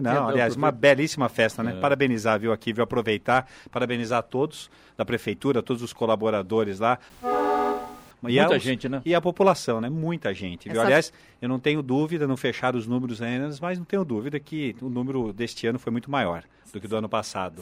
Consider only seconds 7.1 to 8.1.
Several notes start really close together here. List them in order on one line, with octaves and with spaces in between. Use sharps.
B3 G#4 D4